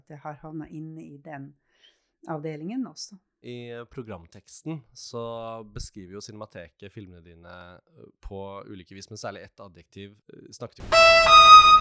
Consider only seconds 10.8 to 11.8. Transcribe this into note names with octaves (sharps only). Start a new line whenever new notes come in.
E5
D#6